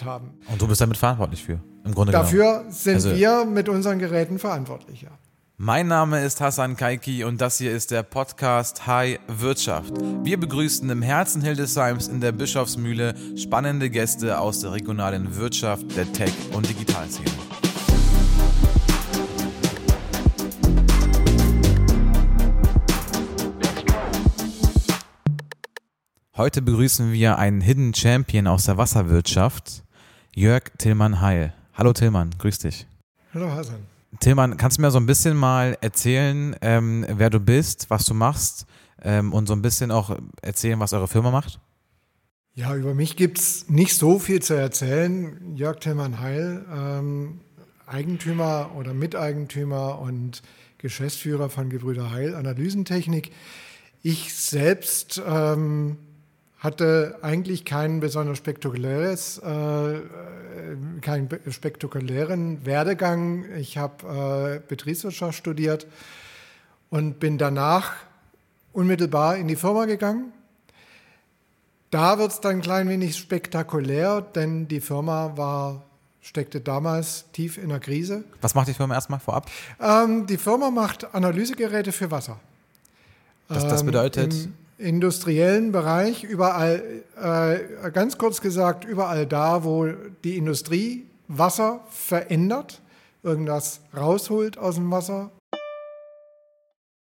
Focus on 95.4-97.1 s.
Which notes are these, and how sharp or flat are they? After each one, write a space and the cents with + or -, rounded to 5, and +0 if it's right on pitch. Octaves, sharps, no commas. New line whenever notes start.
D5 +15